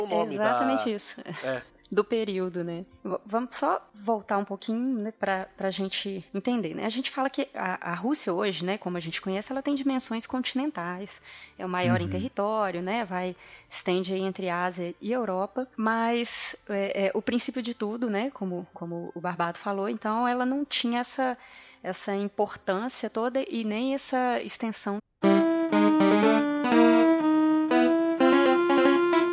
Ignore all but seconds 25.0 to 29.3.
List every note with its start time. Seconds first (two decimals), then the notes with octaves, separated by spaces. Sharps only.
25.24 G3 E4
25.72 G#3 D#4
26.00 G3
26.11 G#3
26.22 A3 D4
26.64 B3
26.72 A#3 E4
27.22 D#4
27.71 B3 E4
28.20 C4 F4
28.33 C#4
28.46 C4
28.70 C#4
28.78 C4
28.85 C#4
29.13 E4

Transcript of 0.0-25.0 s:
é o nome exatamente da... Exatamente isso. É do período, né? Vamos só voltar um pouquinho né, para a gente entender, né? A gente fala que a, a, Rússia hoje, né, como a gente conhece, ela tem dimensões continentais, é o maior uhum. em território, né? Vai estende aí entre Ásia e Europa, mas é, é, o princípio de tudo, né? Como como o Barbado falou, então ela não tinha essa essa importância toda e nem essa extensão